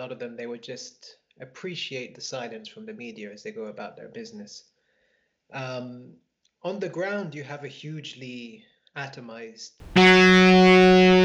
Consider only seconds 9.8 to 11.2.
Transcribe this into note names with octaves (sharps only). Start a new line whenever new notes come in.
F#3